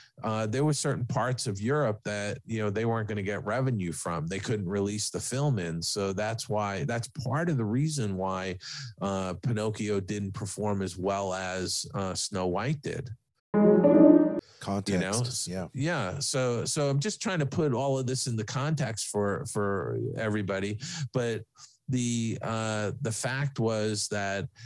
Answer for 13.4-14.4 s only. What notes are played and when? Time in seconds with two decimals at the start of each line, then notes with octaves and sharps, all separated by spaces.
13.54 G#3
13.64 F#3
13.74 F3
13.84 D4
13.94 D#4